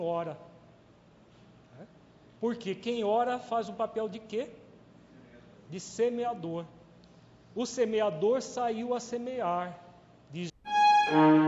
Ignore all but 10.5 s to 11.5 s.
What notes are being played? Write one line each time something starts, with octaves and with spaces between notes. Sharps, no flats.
G#5
D#3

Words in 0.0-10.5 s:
ora. Porque quem ora faz o papel de quê? De semeador. O semeador saiu a semear, diz